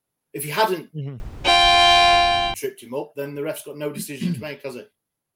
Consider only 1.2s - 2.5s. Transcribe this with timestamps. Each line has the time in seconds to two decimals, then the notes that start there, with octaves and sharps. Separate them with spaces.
1.45 F4 G5